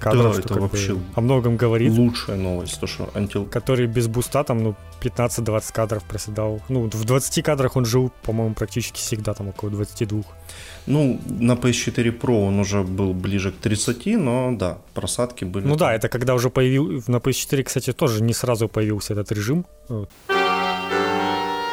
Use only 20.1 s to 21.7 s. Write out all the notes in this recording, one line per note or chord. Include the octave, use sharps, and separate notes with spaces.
F#2 F#3 G4
G4
G2 F#3 A4
A#4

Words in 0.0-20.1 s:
кадров, да, это вообще о многом говорит. Лучшая новость, то что антил... Который без буста там, ну, 15-20 кадров проседал. Ну, в 20 кадрах он жил, по-моему, практически всегда, там около 22. Ну, на PS4 Pro он уже был ближе к 30, но да, просадки были. Ну да, это когда уже появился, на PS4, кстати, тоже не сразу появился этот режим, э,